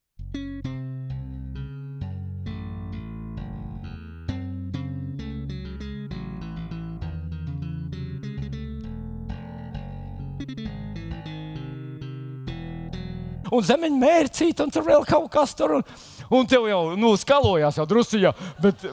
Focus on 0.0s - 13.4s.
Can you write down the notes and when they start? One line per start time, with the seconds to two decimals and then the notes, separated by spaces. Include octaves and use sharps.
0.19 F#1
0.34 C#4
0.64 C3 C4
1.10 C2
1.55 C#3
2.01 F#2
2.46 A1 A3
2.92 A1
3.37 F#1
3.83 E2
4.28 F#2 C4
4.74 C#3 C4
5.19 C#2 A3
5.49 F#3
5.65 C#3
5.80 G#3
6.10 A1 F#3
6.41 E3
6.56 A1
6.71 E3
7.01 E2 D#3
7.32 D#3
7.47 C#3
7.62 E3
7.92 C3 F#3
8.23 G#3
8.37 C#2 G#3
8.52 A3
8.84 E1
9.29 E1
9.74 F#1
10.19 C#3
10.40 C#4
10.48 C4
10.57 A3
10.65 G#1 G#3
10.95 E3
11.10 G#1
11.25 D#3
11.55 C3
12.01 C3
12.47 E1 E3
12.92 E1 F#3